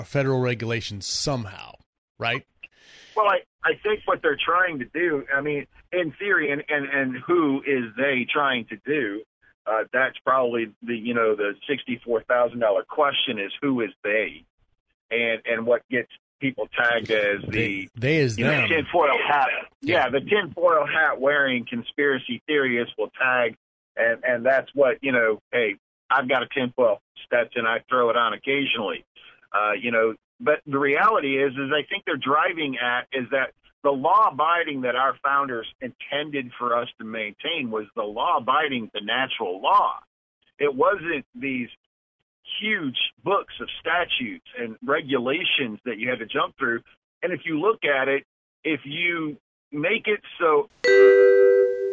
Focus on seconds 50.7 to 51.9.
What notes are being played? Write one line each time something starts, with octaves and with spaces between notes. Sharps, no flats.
G4 B4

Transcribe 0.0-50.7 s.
a federal regulation somehow, right? Well, I, I think what they're trying to do, I mean, in theory, and, and, and who is they trying to do? Uh, that's probably the you know the sixty four thousand dollar question is who is they, and and what gets people tagged as the They, they is you know, them. tinfoil hat. Yeah. Yeah, the tinfoil hat wearing conspiracy theorists will tag and and that's what you know. Hey, I've got a 10-12 Stetson. I throw it on occasionally. Uh, you know, but the reality is, is I think they're driving at is that the law abiding that our founders intended for us to maintain was the law abiding, the natural law. It wasn't these huge books of statutes and regulations that you had to jump through. And if you look at it, if you make it so